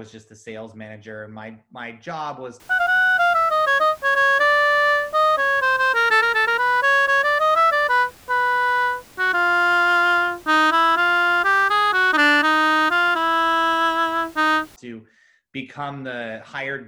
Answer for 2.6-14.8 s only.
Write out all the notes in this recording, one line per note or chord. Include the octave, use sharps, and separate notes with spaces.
F#5
F5
F#5
F5
E5
D#5
C#5
D#5
C#5
C#5
D5
D#5
C#5
C5
C5
A#4
A4
A#4
A4
A#4
B4
C#5
C#5
D5
D#5
E5
D5
B4
B4
F#4
F4
D#4
E4
F4
G4
G#4
F#4
D#4
D4
D#4
F4
E4
D#4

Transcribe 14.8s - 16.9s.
to become the hired